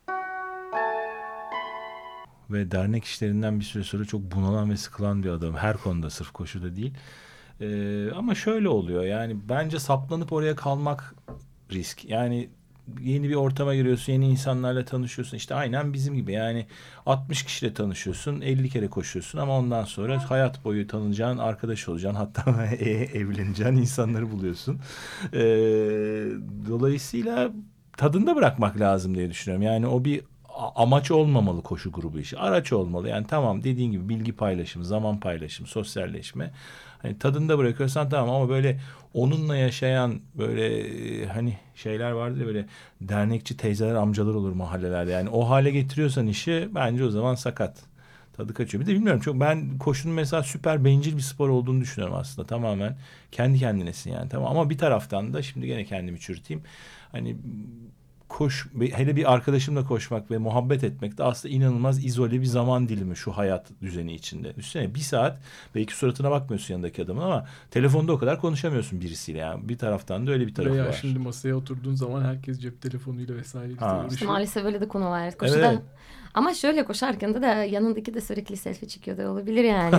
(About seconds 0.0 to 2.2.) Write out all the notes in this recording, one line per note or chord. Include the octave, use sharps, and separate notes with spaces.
F#4
A3 G#5 A5
B5 C6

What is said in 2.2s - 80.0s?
ve dernek işlerinden bir süre sonra çok bunalan ve sıkılan bir adamım. Her konuda sırf koşuda değil. Ee, ama şöyle oluyor yani bence saplanıp oraya kalmak risk. Yani yeni bir ortama giriyorsun, yeni insanlarla tanışıyorsun. İşte aynen bizim gibi yani 60 kişiyle tanışıyorsun, 50 kere koşuyorsun ama ondan sonra hayat boyu tanınacağın, arkadaş olacaksın. Hatta e- evleneceğin insanları buluyorsun. Ee, dolayısıyla tadında bırakmak lazım diye düşünüyorum. Yani o bir amaç olmamalı koşu grubu işi. Araç olmalı. Yani tamam dediğin gibi bilgi paylaşımı, zaman paylaşımı, sosyalleşme. Hani tadında bırakıyorsan tamam ama böyle onunla yaşayan böyle e, hani şeyler vardır ya böyle dernekçi teyzeler amcalar olur mahallelerde. Yani o hale getiriyorsan işi bence o zaman sakat. Tadı kaçıyor. Bir de bilmiyorum çok ben koşunun mesela süper bencil bir spor olduğunu düşünüyorum aslında. Tamamen kendi kendinesin yani tamam ama bir taraftan da şimdi gene kendimi çürüteyim. Hani koş hele bir arkadaşımla koşmak ve muhabbet etmek de aslında inanılmaz izole bir zaman dilimi şu hayat düzeni içinde. Düşünsene bir saat belki suratına bakmıyorsun yanındaki adamın ama telefonda o kadar konuşamıyorsun birisiyle yani. Bir taraftan da öyle bir tarafı Veya var. şimdi masaya oturduğun zaman herkes cep telefonuyla vesaire Ha. uğraşıyor. Maalesef öyle de konu var. Koşuda. Evet. Ama şöyle koşarken de, de yanındaki de sürekli selfie çekiyor da olabilir yani.